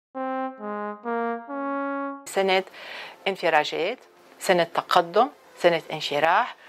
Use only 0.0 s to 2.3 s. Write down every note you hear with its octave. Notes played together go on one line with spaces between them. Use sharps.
C4
G#3
A#3
C#4